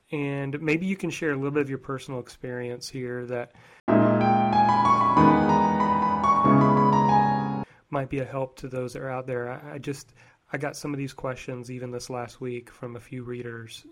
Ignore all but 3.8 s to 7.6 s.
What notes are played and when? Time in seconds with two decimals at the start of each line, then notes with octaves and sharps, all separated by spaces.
3.88 A#2 G#3 D#4 E5
4.21 G5
4.53 G#5
4.69 B5
4.85 C#6
5.01 B5
5.16 E2 D#3 G#3 B3 D#4 B5
5.49 A#5
5.80 B5
6.02 B5
6.24 C#6
6.44 C#3 G#3 B3 E4 C#6
6.61 B5
6.77 B5
6.93 A#5
7.09 G#5